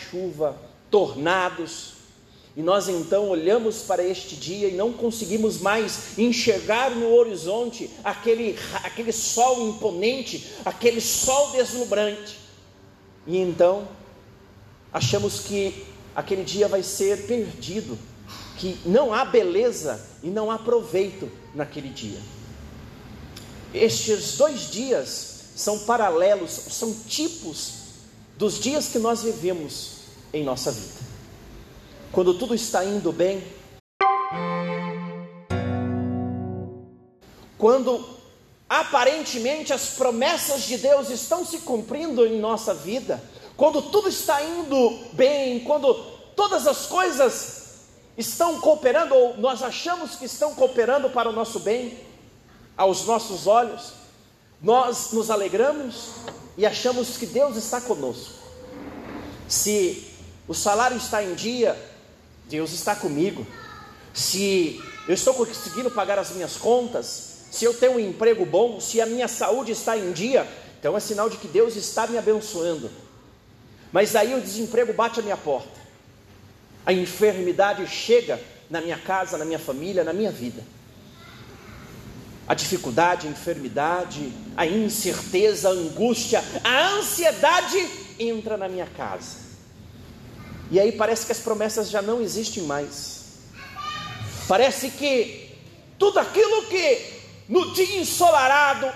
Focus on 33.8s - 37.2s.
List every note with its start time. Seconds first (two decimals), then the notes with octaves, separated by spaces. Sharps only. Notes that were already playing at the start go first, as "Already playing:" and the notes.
34.01 G4 C6
34.31 F3 A4
35.50 D2 G2 B2 F#3 B3 F5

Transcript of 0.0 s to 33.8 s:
chuva, tornados. E nós então olhamos para este dia e não conseguimos mais enxergar no horizonte aquele, aquele sol imponente, aquele sol deslumbrante. E então achamos que aquele dia vai ser perdido, que não há beleza e não há proveito naquele dia. Estes dois dias são paralelos, são tipos dos dias que nós vivemos em nossa vida. Quando tudo está indo bem,